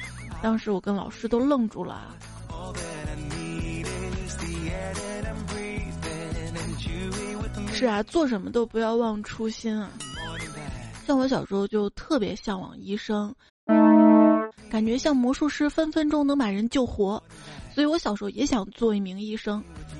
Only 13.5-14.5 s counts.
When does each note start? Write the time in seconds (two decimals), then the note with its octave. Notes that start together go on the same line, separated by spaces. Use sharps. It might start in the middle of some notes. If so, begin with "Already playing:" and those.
13.69 A3 D#4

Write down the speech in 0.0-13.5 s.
当时我跟老师都愣住了。是啊，做什么都不要忘初心啊。像我小时候就特别向往医生，